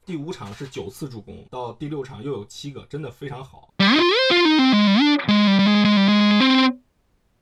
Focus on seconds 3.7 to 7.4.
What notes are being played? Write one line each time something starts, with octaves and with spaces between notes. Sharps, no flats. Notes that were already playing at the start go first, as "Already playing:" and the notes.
G3
D#4
F4
C5
F4
D#4
C4
G#3
G3
D4
G#3
G3
G3
G#3
G#3
G3
G#3
C4